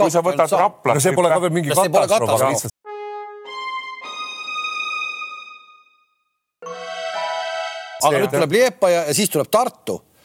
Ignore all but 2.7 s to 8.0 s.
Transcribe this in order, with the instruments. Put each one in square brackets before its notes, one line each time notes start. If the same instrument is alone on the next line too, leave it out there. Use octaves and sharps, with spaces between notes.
[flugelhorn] G#4
[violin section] C6
D#6
[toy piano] B4 C#6 [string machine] E5 F#5 G6
[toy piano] D#5 G#5 B5